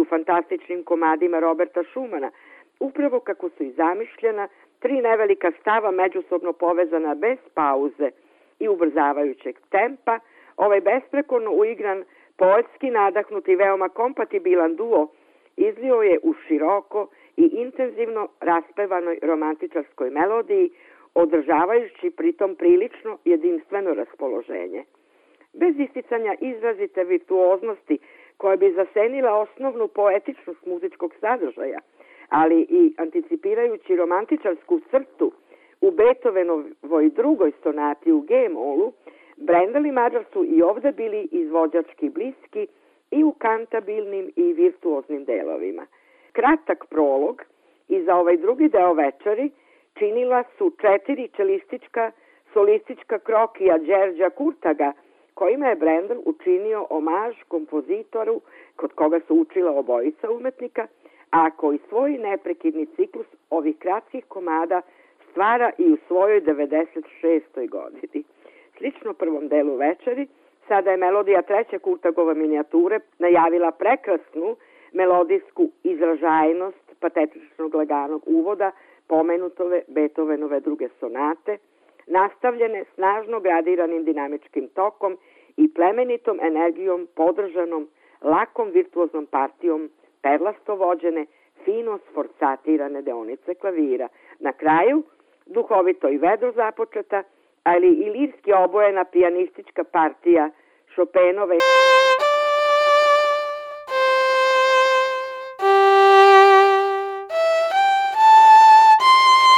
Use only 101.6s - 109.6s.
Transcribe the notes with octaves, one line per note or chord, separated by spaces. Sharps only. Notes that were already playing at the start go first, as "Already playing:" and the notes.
Already playing: C5
D5
C5
G4
E5
G5
A5
C6